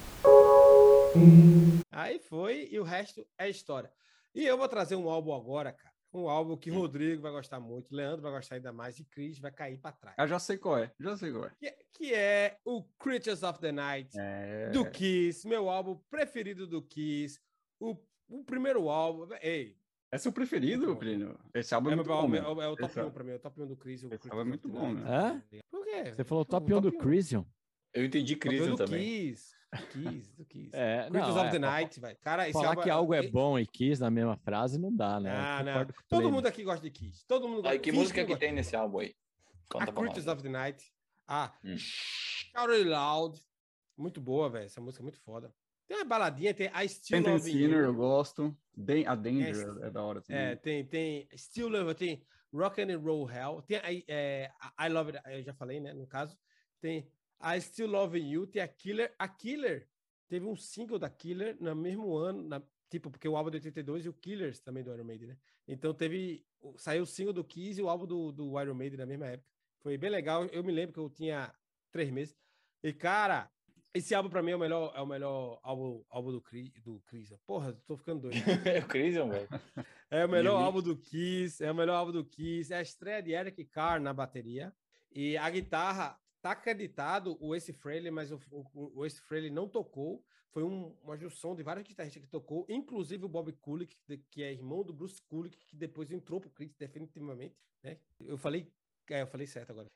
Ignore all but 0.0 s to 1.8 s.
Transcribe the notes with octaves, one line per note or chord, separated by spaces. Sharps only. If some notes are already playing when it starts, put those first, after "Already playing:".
G#4 B4 C#5
E3 F3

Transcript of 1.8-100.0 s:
Aí foi, e o resto é história. E eu vou trazer um álbum agora, cara. Um álbum que Rodrigo vai gostar muito, Leandro vai gostar ainda mais, e Chris vai cair pra trás. Ah, já sei qual é, já sei qual é. Que, que é o Creatures of the Night, É, do Kiss, meu álbum preferido do Kiss. O, o primeiro álbum. Ei, É seu preferido, Plínio? Esse álbum é, é, muito meu- bom, é, é o top Esse 1 pra mim, é o top 1 do Chris. o Esse álbum é muito of the bom, Night. meu. Por quê? Você falou top 1 do Crisium? Eu entendi Top 1 Crisium do também. Kiss. Kiss, do Kiss. É, Creatures não, of é, the Night, vai. Cara, esse Falar álbum que algo é bom e Kiss na mesma frase não dá, né? Eu Não, Todo mundo aqui gosta de Kiss. Todo mundo gosta Aí, que Kiss música que gosta. tem nesse álbum aí? Conta A. Creatures of the Night. A Hum. Shout It Loud. Muito boa, velho. Essa música é muito foda. Tem uma baladinha, tem I Still Phantom Love Sinner, eu gosto. Dan- a Danger Esse- é, da hora também. É, tem, tem Still Love, tem Rock and Roll Hell, tem aí, é, I Love It, eu já falei, né, no caso. Tem I Still Love You, tem a Killer. A Killer teve um single da Killer no mesmo ano, na- tipo, porque o álbum de 82 e o Killers também do Iron Maiden, né? Então teve, saiu o single do Kiss e o álbum do, do Iron Maiden na mesma época. Foi bem legal, eu me lembro que eu tinha três meses. E, cara, esse álbum pra mim é o melhor, é o melhor álbum, álbum do, Chris, do Chris. Porra, tô ficando doido. é o Chris, velho. É o melhor álbum do Kiss, é o melhor álbum do Kiss. É a estreia de Eric Carr na bateria. E a guitarra tá acreditado o Ace Frehley, mas o, o, o Ace Frehley não tocou. Foi um, uma junção de vários guitarristas que tocou, inclusive o Bob Kulick, que, é irmão do Bruce Kulick, que depois entrou pro Chris definitivamente, né? Eu falei é, eu falei certo agora.